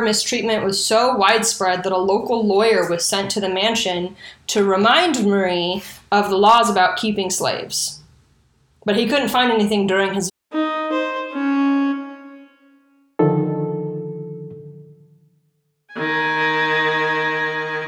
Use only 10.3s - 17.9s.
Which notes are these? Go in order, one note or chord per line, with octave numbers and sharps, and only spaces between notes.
D#4
C5
C#4
D3 D#3 F3 A4
D#3 G#5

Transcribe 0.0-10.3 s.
mistreatment was so widespread that a local lawyer was sent to the mansion to remind Marie of the laws about keeping slaves. But he couldn't find anything during his